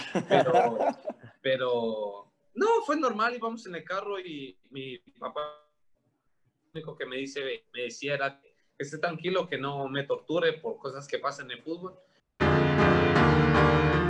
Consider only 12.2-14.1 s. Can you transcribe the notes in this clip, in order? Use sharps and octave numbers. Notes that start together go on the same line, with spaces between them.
G1 F2 D3 F3 G#3
G1 F2 D3 F3 G#3
D#2 D3 G3 A#3
D#2 D3 G3 A#3
F3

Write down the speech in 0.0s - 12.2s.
Pero, pero no, fue normal, íbamos en el carro y mi papá lo único que me, dice, me decía era que esté tranquilo, que no me torture por cosas que pasan en el fútbol.